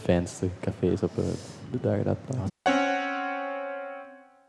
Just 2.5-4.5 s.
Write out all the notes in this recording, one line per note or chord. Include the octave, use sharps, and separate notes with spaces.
C4 C#4 C#5 F#5